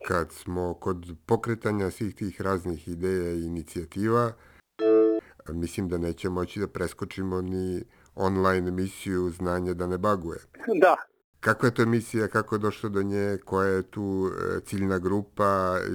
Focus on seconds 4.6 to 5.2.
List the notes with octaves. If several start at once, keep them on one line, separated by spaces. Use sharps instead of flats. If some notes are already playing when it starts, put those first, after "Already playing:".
E4 A4 E5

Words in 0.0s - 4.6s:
Kad smo kod pokretanja svih tih raznih ideja i inicijativa,